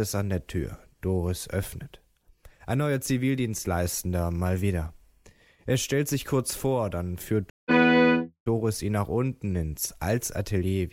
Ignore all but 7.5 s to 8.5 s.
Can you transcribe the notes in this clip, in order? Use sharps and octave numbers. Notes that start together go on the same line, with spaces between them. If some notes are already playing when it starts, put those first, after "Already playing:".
E2 B3 B4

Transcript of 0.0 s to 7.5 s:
es an der Tür. Doris öffnet. Ein neuer Zivildienstleistender, mal wieder. Er stellt sich kurz vor, dann führt